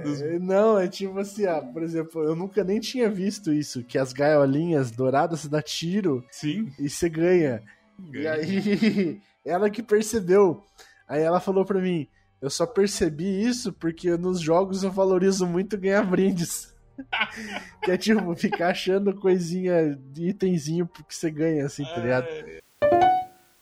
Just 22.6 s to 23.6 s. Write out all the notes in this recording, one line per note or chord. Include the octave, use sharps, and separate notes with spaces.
D5
F4
F#5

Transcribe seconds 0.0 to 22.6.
Dos... É, Não, é tipo assim, ah, por exemplo, eu nunca nem tinha visto isso, que as gaiolinhas douradas você dá tiro Sim. e você ganha. E aí, ela que percebeu. Aí ela falou pra mim, eu só percebi isso porque nos jogos eu valorizo muito ganhar brindes. Que é tipo, ficar achando coisinha, itemzinho que você ganha, assim, tá ligado?